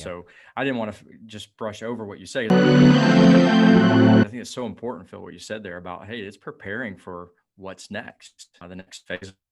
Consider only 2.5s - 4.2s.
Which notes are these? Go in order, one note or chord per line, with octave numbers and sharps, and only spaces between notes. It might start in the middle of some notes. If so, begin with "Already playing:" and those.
Already playing: D3 F#3 B3 F#6
F3 A3 C4 G6
A2 F#3 A3 C4 F#6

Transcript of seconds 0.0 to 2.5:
So I didn't want to f- just brush over what you say.